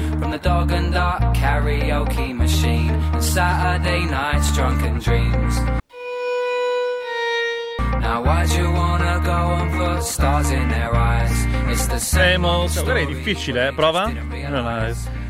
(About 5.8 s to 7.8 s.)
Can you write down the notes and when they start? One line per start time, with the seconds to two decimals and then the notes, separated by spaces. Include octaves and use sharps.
5.96 B4
7.04 A#4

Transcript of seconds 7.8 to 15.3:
Now why'd you wanna go and put stars in their eyes? It's the same old story, well story. difficile, eh? Prova. Realize.